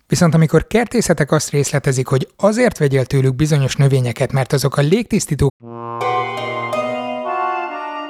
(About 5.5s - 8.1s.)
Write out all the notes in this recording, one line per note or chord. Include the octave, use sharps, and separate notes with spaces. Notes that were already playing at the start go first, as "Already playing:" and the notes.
A#2
G4 B4 F#5 C6
A#2 D#4
B3 D#5 F5
F4 F#4 A5
D4 D#5 A#5